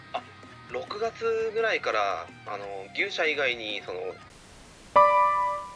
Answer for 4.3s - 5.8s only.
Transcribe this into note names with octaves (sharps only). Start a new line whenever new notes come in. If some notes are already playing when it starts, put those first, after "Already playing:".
D5 B5 D6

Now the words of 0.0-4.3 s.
あ 6月ぐらいからあの牛舎以外にその